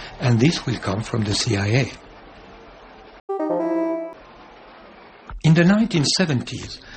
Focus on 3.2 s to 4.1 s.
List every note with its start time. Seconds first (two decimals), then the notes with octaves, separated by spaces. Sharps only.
3.29 G4
3.39 D#4
3.50 F3
3.60 E4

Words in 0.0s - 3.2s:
and this will come from the CIA.